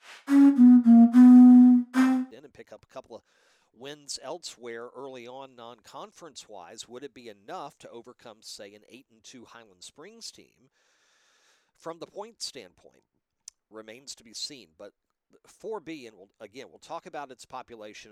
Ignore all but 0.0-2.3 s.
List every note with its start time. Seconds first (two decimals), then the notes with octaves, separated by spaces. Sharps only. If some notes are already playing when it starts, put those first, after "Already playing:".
0.29 C#4
0.57 B3
0.85 A#3
1.13 B3
1.96 C4